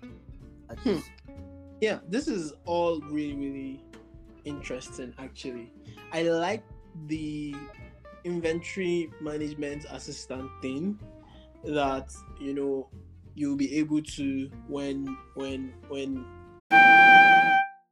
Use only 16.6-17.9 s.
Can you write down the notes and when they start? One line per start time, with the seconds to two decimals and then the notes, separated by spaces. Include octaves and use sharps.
16.73 G5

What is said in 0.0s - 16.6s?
Hmm. Yeah, this is all really really interesting. Actually, I like the inventory management assistant thing that you know you'll be able to when when when